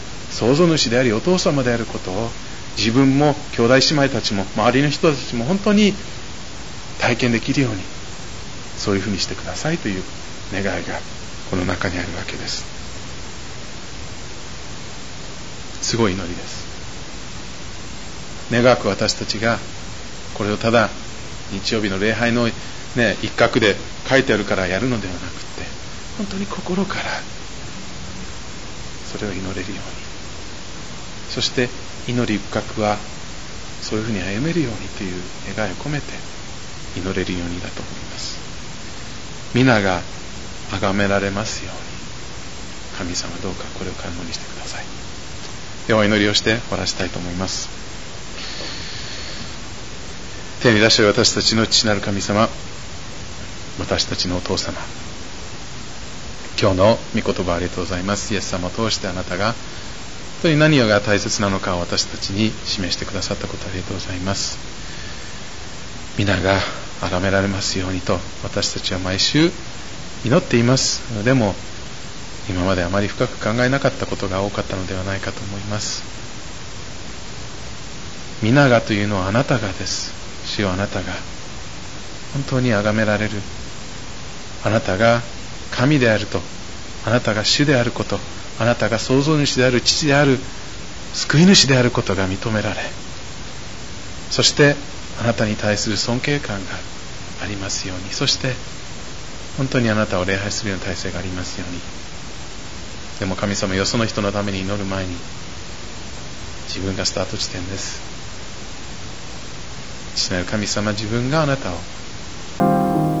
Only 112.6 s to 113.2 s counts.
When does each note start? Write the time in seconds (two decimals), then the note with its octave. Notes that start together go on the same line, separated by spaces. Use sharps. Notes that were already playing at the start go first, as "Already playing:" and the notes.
Already playing: D#3 G3 C4 F4
112.94 D#3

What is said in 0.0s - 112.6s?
創造主でありお父様であることを自分も兄弟姉妹たちも周りの人たちも本当に体験できるようにそういうふうにしてくださいという願いがこの中にあるわけです。すごい祈りです。願わく私たちがこれをただ日曜日の礼拝の、ね、一角で書いてあるからやるのではなくて本当に心からそれを祈れるように。そして祈り深くはそういうふうに歩めるようにという願いを込めて祈れるようにだと思います。皆が崇められますように神様どうかこれを可能にしてください。ではお祈りをして終わらせたいと思います。手に出して私たちの父なる神様私たちのお父様今日の御言葉ありがとうございます。イエス様を通してあなたが本当に何が大切なのかを私たちに示してくださったことありがとうございます。皆が崇められますようにと私たちは毎週祈っています。でも今まであまり深く考えなかったことが多かったのではないかと思います。皆がというのはあなたがです。主よあなたが本当に崇められる。あなたが神であると。あなたが主であること。あなたが創造主である父である。救い主であることが認められ。そしてあなたに対する尊敬感がありますように。そして本当にあなたを礼拝するような体制がありますように。でも神様よその人のために祈る前に自分がスタート地点です。父なる神様自分があなたを本